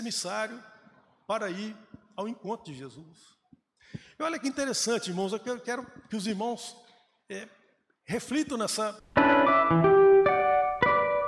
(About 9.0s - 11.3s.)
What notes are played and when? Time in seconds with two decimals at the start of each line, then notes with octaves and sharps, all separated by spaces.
9.17 C#4 D4 E4 A4 B4
9.47 E5 D6
9.71 E3
9.84 G4
10.26 D5 F#5
10.82 B4 D5